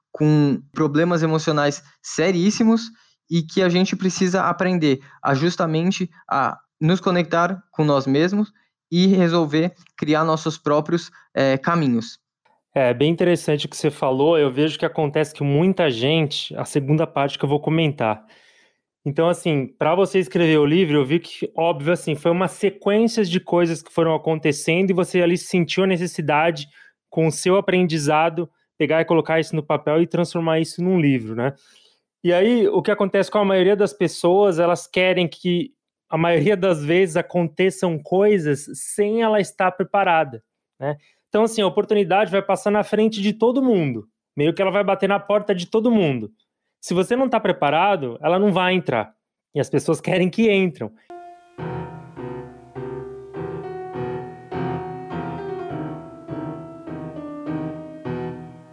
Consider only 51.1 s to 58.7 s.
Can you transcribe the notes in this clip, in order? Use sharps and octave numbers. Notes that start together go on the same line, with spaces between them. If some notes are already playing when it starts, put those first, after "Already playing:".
Already playing: F4
F1 E2 B2
C#2 B2
C#2 B2 G4
F#1 E2 B2 G4
F#4
F#1 E2 B2
F1 E2 C3 F3 F#4
F1 E2 C3 F3 F4
G4
F#4
F4
E1 D2 C3 D#3 E4
E1 D2 C3 D#3 E4
E2 C3 D#3 D#4
D4
E2 C3 D#3 D#4
E2 B2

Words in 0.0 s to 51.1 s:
com problemas emocionais seríssimos e que a gente precisa aprender a justamente a nos conectar com nós mesmos e resolver criar nossos próprios é, caminhos. É bem interessante o que você falou. Eu vejo que acontece que muita gente, a segunda parte que eu vou comentar. Então, assim, para você escrever o livro, eu vi que, óbvio, assim, foi uma sequência de coisas que foram acontecendo e você ali sentiu a necessidade, com o seu aprendizado, pegar e colocar isso no papel e transformar isso num livro, né? E aí, o que acontece com a maioria das pessoas, elas querem que a maioria das vezes aconteçam coisas sem ela estar preparada, né? Então, assim, a oportunidade vai passar na frente de todo mundo, meio que ela vai bater na porta de todo mundo. Se você não está preparado, ela não vai entrar. E as pessoas querem que entram.